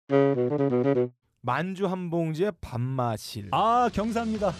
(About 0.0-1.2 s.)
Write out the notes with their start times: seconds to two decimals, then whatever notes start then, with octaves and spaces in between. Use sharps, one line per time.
0.11 C#3
0.35 B2
0.50 D3
0.58 C#3
0.70 B2
0.84 C#3
0.95 B2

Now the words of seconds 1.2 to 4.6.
만주 한 봉지의 밤마실. 아 경사입니다.